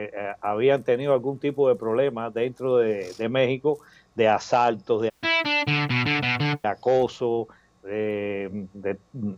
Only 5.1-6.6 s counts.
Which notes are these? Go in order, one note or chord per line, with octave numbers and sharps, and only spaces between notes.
E4
D4
D3
B2
D3
B2
D3